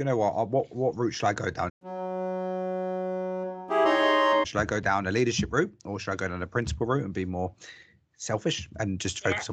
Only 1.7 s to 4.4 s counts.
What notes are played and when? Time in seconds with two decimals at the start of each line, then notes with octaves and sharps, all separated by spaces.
1.83 F#3
3.70 E4 G4 G#4
3.85 D#4 C#5 A#5 C6